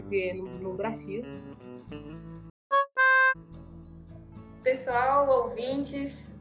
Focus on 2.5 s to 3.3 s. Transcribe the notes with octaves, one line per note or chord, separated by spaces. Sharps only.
C#5
C5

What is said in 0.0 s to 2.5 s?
do que no, no Brasil.